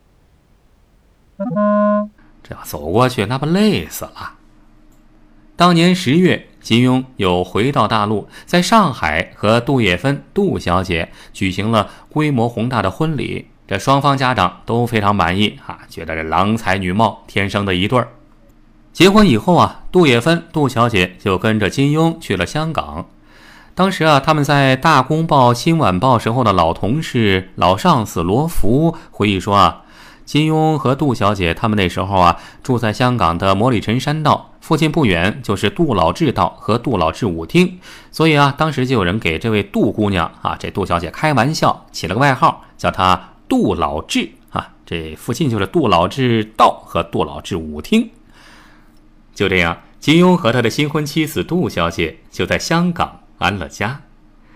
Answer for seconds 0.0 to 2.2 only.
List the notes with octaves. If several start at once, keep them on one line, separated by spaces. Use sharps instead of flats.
G3
B3
E3
G#3